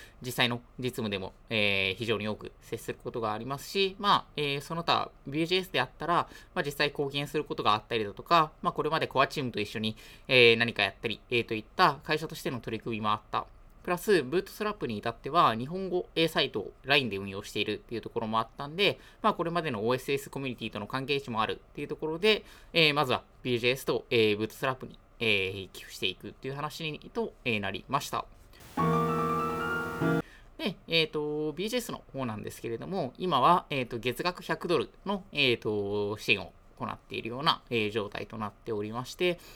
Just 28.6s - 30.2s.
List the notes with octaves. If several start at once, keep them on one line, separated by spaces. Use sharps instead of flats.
E2 E3 A#3 C#6
D6
E6
D6
D6
E6
E6
F6
F6
C#3 E3 A#3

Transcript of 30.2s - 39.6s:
で、えっ、ー、と、BJS の方なんですけれども、今は、えっ、ー、と、月額100ドルの、えっ、ー、と、支援を行っているような、えー、状態となっておりまして、